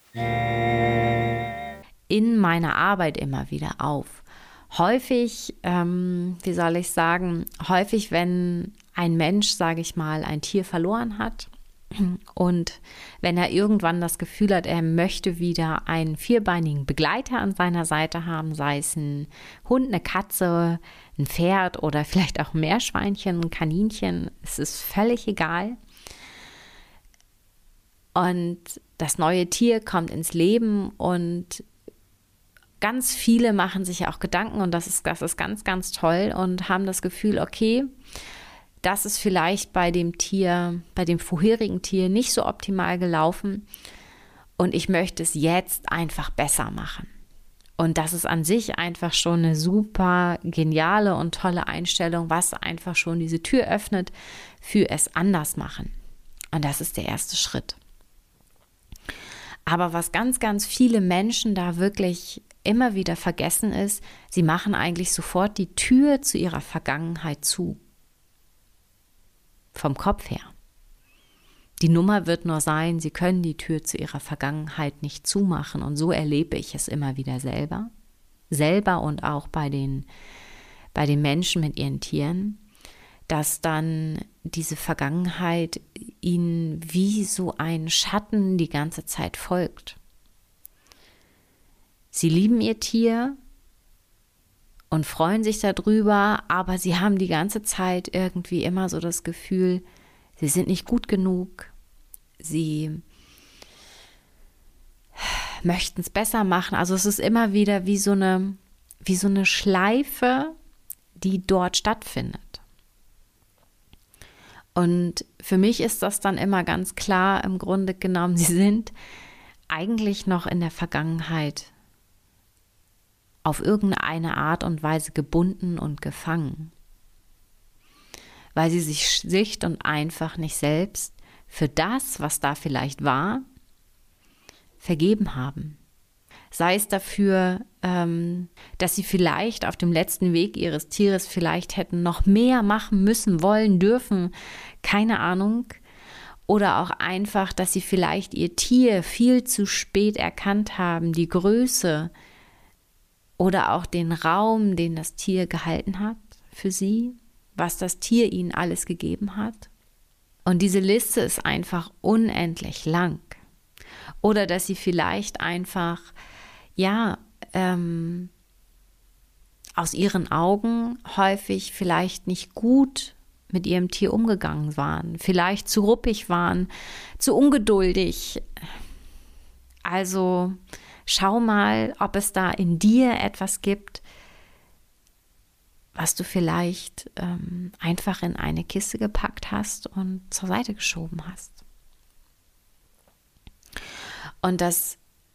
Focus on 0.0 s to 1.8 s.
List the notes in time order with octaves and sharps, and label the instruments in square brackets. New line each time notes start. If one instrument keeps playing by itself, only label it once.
[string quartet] D2 G3 A#6 [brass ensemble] A#2 [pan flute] F5